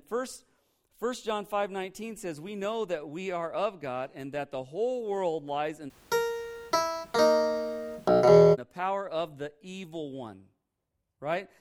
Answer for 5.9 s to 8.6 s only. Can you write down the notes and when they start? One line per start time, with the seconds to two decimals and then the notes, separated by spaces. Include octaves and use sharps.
6.12 A#4
6.73 E4
7.15 A#3 D#4
8.08 B1
8.23 E2 B2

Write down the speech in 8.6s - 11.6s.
the power of the evil one." Right?